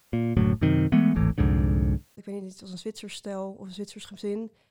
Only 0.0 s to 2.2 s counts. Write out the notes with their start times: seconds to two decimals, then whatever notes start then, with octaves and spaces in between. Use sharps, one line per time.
0.13 A#2
0.37 F#1 D2 A2 F#3
0.61 F#2 C3 D#3
0.92 E3 G#3 A3 B3
1.15 D1 G#1 A2 E3
1.38 C2 F2 G#2 D3